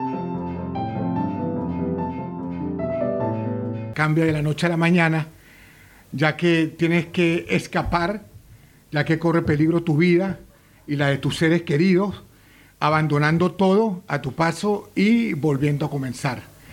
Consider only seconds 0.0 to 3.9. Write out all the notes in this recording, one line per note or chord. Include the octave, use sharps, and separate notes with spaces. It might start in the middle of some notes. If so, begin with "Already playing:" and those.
Already playing: C3 A5
F3 C4
F2
C3 G3 C4
A2 G5
F3 A3 C4
G2 A5
E3 B3
F2
E3 G3 B3
C3 A5
F3 C4
F2
D3 G3
B2 E5
E5
G3 B3 D5
A2 A5
G3 B3
A2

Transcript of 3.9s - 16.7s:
cambia de la noche a la mañana, ya que tienes que escapar, ya que corre peligro tu vida y la de tus seres queridos, abandonando todo a tu paso y volviendo a comenzar.